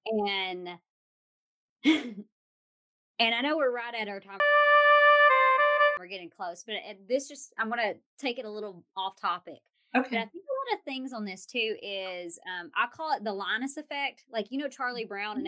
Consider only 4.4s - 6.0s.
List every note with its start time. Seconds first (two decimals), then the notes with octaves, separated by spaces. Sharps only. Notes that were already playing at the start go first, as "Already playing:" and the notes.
Already playing: D5
5.30 C5
5.59 D5
5.79 D5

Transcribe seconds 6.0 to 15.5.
We're getting close, but this just, I'm going to take it a little off topic. Okay. But I think a lot of things on this too is um, I call it the Linus effect. Like, you know, Charlie Brown and mm-hmm.